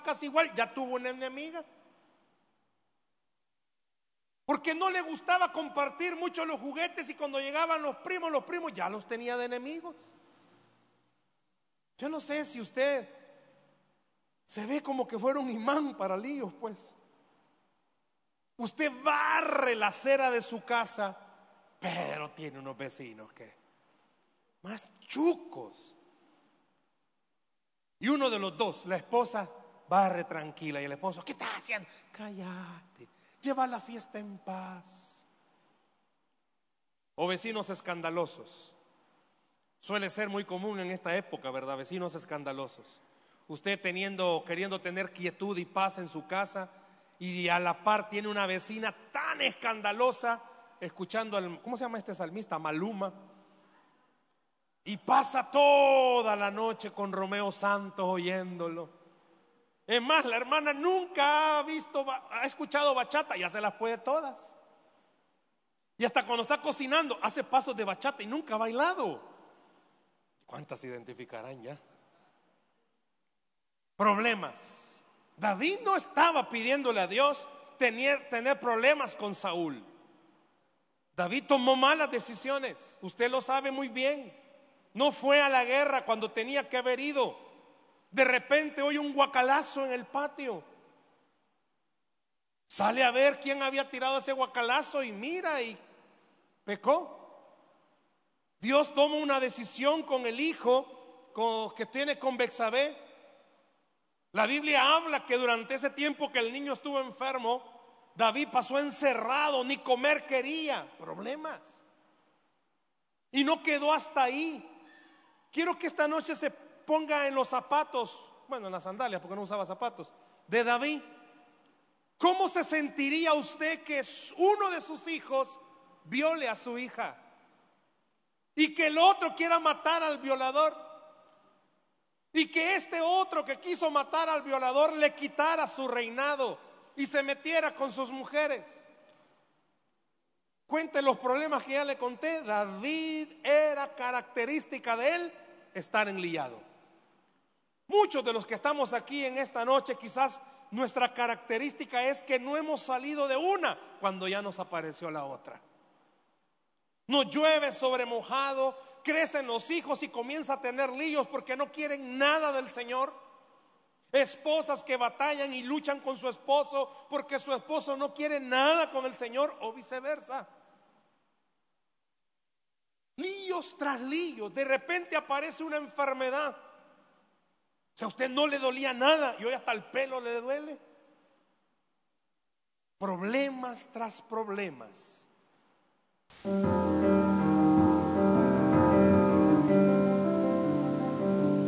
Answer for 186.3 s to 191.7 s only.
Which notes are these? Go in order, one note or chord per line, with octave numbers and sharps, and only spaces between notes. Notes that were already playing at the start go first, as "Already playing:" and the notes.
G3
F2
D#3
G3
G3
D#3
D#3
F2
D#3
G3
C3
D#3
F2
G3
F2
D#3
D3
G3
C4
C4
E4
C4
D3
C4
C4
G3
D3